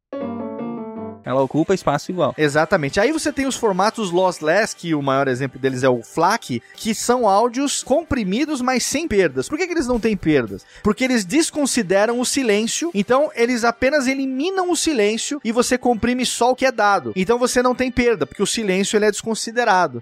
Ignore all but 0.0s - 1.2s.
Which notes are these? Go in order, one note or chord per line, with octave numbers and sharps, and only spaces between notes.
C#4
G2 A#3
A3 C#4
D3 F3 A#3
A3
G2 A3